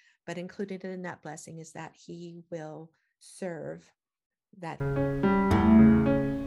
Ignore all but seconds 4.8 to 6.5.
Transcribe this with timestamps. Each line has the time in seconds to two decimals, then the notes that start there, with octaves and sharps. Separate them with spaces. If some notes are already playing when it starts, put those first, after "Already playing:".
Already playing: C#3
4.96 C#4
5.23 G3
5.50 E2 A3
5.79 C#3
6.06 C#4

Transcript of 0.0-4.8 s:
but included in that blessing is that he will serve, that